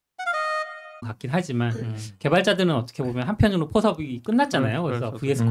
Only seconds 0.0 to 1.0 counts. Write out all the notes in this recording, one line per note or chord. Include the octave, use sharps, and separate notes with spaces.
F#5
F5
D#5